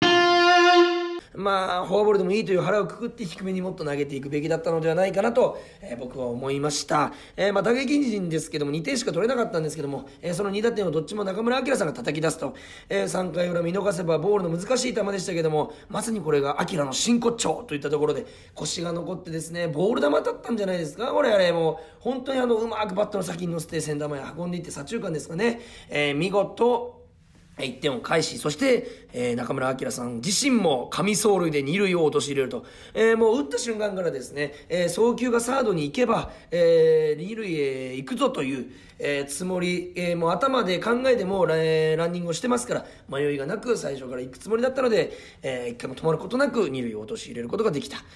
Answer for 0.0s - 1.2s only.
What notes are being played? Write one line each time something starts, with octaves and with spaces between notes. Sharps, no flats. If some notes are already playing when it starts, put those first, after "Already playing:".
F4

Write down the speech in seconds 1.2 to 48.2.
まあ、フォアボールでもいいという腹をくくって低めにもっと投げていくべきだったのではないかなと、えー、僕は思いました。えー、まあ打撃陣ですけども、2点しか取れなかったんですけども、えー、その2打点をどっちも中村明さんが叩き出すと、えー、3回裏見逃せばボールの難しい球でしたけども、まさにこれが明の真骨頂といったところで、腰が残ってですね、ボール球だったんじゃないですか？これあれ、もう、本当にあの、うまくバットの先に乗せて、センター前運んでいって左中間ですかね、え、見事、1点を返し、そして、えー、中村明さん自身も神走塁で二塁を陥れると。えー、もう打った瞬間からですね、えー、送球がサードに行けば、え、二塁へ行くぞという、え、つもり、え、もう頭で考えても、え、ランニングをしてますから、迷いがなく最初から行くつもりだったので、えー、一回も止まることなく二塁を陥れることができた。